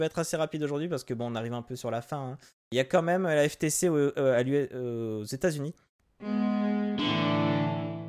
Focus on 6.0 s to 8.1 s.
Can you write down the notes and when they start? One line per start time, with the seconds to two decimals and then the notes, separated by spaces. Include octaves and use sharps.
6.22 G#3 B3
6.99 A2 D3 E3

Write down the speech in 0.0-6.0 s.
va être assez rapide aujourd'hui parce que bon, on arrive un peu sur la fin. hein. Il y a quand même la FTC euh, euh, aux États-Unis.